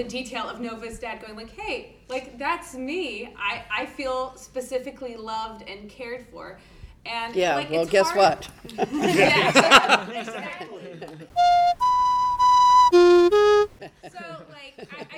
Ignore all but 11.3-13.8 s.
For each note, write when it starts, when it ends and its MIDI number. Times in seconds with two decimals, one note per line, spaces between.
11.37 11.71 77
11.80 12.37 83
12.38 12.88 83
12.92 13.27 65
13.31 13.61 68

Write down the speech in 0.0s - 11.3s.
the detail of Nova's dad going like, "Hey, like that's me. I I feel specifically loved and cared for." And Yeah, like, well, it's guess hard- what? yeah, exactly.